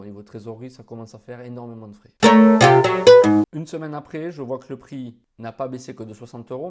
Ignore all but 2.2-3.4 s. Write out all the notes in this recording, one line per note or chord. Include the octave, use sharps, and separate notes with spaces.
A3 A#4 C#5
C3 F4 G4
F#3
B4
G#2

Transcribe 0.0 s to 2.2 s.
Au niveau trésorerie, ça commence à faire énormément de frais.